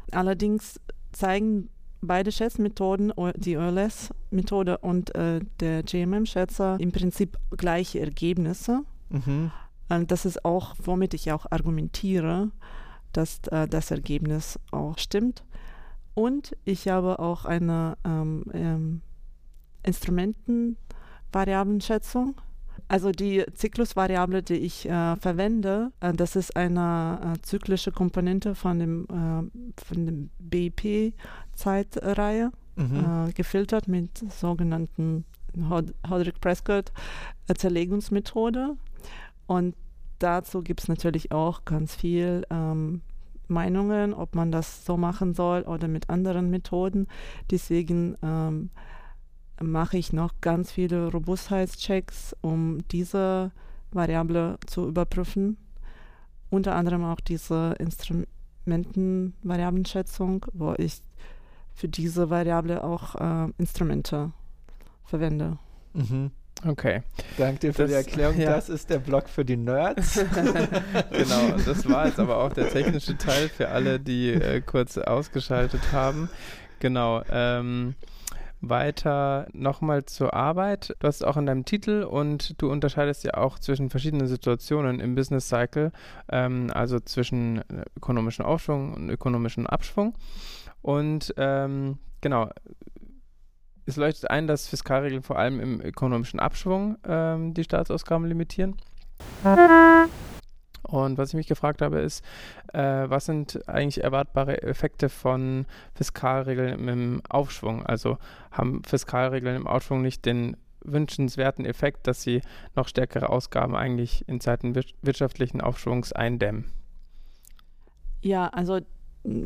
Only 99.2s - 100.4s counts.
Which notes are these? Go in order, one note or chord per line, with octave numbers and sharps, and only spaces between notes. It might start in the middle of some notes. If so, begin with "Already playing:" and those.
G3
F4
E4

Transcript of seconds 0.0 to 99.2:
Allerdings zeigen beide Schätzmethoden, die OLS-Methode und äh, der GMM-Schätzer, im Prinzip gleiche Ergebnisse. Mhm. Und das ist auch, womit ich auch argumentiere, dass äh, das Ergebnis auch stimmt. Und ich habe auch eine ähm, ähm, Instrumentenvariablenschätzung also die Zyklusvariable, die ich äh, verwende, äh, das ist eine äh, zyklische Komponente von dem, äh, von dem BIP-Zeitreihe. mhm. äh, gefiltert mit sogenannten Hodrick Prescott Zerlegungsmethode. Und dazu gibt es natürlich auch ganz viel ähm, Meinungen, ob man das so machen soll oder mit anderen Methoden. Deswegen ähm, mache ich noch ganz viele Robustheitschecks, um diese Variable zu überprüfen. Unter anderem auch diese Instrumentenvariablenschätzung, wo ich für diese Variable auch äh, Instrumente verwende. Mhm. Okay. Danke dir für das, die Erklärung. Ja. Das ist der Blog für die Nerds. genau, das war jetzt aber auch der technische Teil für alle, die äh, kurz ausgeschaltet haben. Genau. Ähm, weiter nochmal zur Arbeit. Du hast auch in deinem Titel und du unterscheidest ja auch zwischen verschiedenen Situationen im Business Cycle, ähm, also zwischen äh, ökonomischen Aufschwung und ökonomischen Abschwung. Und ähm, genau, es leuchtet ein, dass Fiskalregeln vor allem im ökonomischen Abschwung ähm, die Staatsausgaben limitieren.